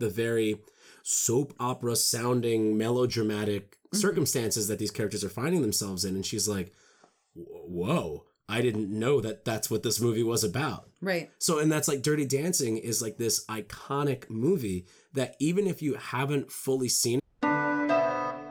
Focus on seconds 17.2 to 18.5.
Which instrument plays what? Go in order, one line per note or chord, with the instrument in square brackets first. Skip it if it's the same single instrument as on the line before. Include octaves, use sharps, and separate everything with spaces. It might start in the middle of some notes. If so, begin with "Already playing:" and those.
[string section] D3 [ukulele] D4 [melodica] B4
[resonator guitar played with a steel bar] B2 C5 E5 [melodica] B3